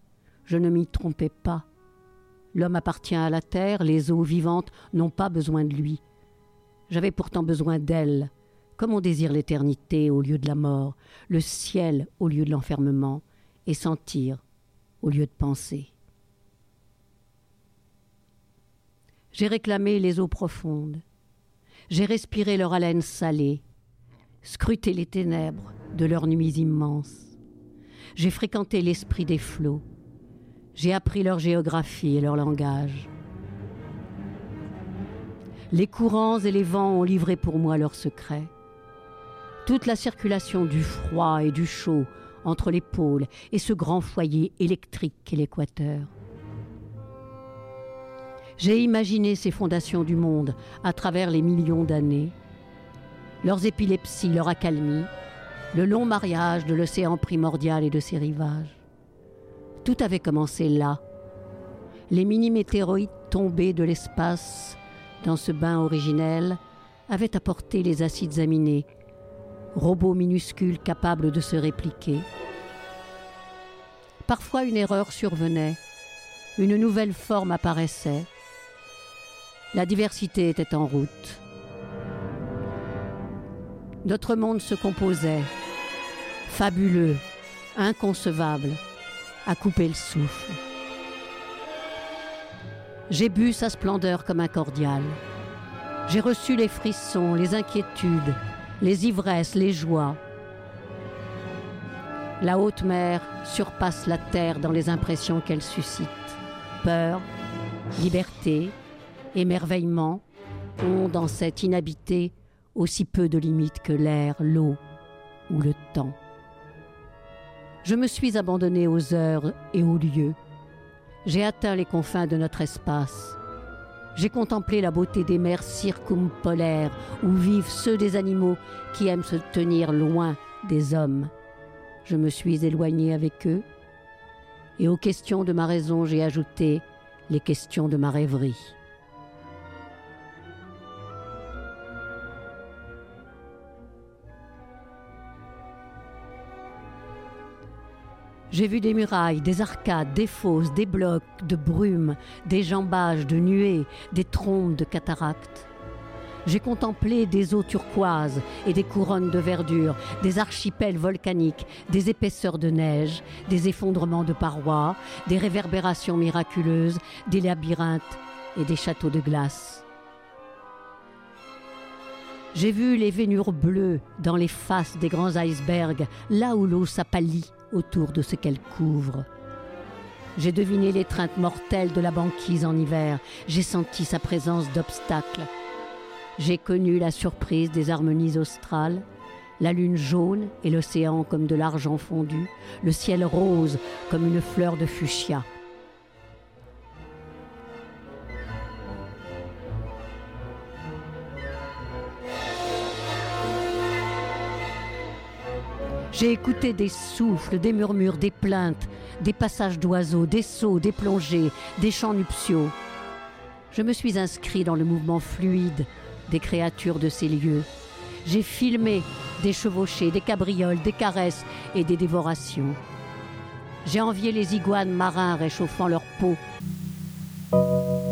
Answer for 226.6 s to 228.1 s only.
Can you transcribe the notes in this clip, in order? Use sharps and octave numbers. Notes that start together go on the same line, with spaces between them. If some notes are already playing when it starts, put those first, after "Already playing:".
Already playing: F#2 D#3 F#3
F#2 C#3 F#3 B4 D#5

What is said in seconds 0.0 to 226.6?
Je ne m'y trompais pas. L'homme appartient à la terre, les eaux vivantes n'ont pas besoin de lui. J'avais pourtant besoin d'elle, comme on désire l'éternité au lieu de la mort, le ciel au lieu de l'enfermement, et sentir au lieu de penser. J'ai réclamé les eaux profondes, j'ai respiré leur haleine salée, scruté les ténèbres de leurs nuits immenses. J'ai fréquenté l'esprit des flots, j'ai appris leur géographie et leur langage. Les courants et les vents ont livré pour moi leurs secrets. toute la circulation du froid et du chaud entre les pôles et ce grand foyer électrique qu'est l'équateur. J'ai imaginé ces fondations du monde à travers les millions d'années, leurs épilepsies, leur accalmie, le long mariage de l'océan primordial et de ses rivages. Tout avait commencé là. Les mini-météoroïdes tombés de l'espace dans ce bain originel avaient apporté les acides aminés, robots minuscules capables de se répliquer. Parfois une erreur survenait, une nouvelle forme apparaissait. La diversité était en route. Notre monde se composait, fabuleux, inconcevable, à couper le souffle. J'ai bu sa splendeur comme un cordial. J'ai reçu les frissons, les inquiétudes, les ivresses, les joies. La haute mer surpasse la terre dans les impressions qu'elle suscite. Peur, liberté, émerveillement ont dans cette inhabité aussi peu de limites que l'air, l'eau ou le temps. Je me suis abandonné aux heures et aux lieux. J'ai atteint les confins de notre espace. J'ai contemplé la beauté des mers circumpolaires où vivent ceux des animaux qui aiment se tenir loin des hommes. Je me suis éloigné avec eux et aux questions de ma raison j'ai ajouté les questions de ma rêverie. J'ai vu des murailles, des arcades, des fosses, des blocs de brume, des jambages de nuées, des trompes de cataractes. J'ai contemplé des eaux turquoises et des couronnes de verdure, des archipels volcaniques, des épaisseurs de neige, des effondrements de parois, des réverbérations miraculeuses, des labyrinthes et des châteaux de glace. J'ai vu les vénures bleues dans les faces des grands icebergs, là où l'eau s'appalit autour de ce qu'elle couvre. J'ai deviné l'étreinte mortelle de la banquise en hiver, j'ai senti sa présence d'obstacles. J'ai connu la surprise des harmonies australes, la lune jaune et l'océan comme de l'argent fondu, le ciel rose comme une fleur de fuchsia. J'ai écouté des souffles, des murmures, des plaintes, des passages d'oiseaux, des sauts, des plongées, des chants nuptiaux. Je me suis inscrit dans le mouvement fluide des créatures de ces lieux. J'ai filmé des chevauchées, des cabrioles, des caresses et des dévorations. J'ai envié les iguanes marins réchauffant leur peau